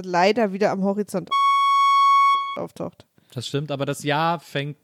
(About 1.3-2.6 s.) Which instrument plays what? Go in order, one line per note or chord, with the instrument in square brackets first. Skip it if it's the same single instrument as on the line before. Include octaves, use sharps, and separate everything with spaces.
[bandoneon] C#6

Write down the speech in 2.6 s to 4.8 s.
auftaucht. Das stimmt, aber das Jahr fängt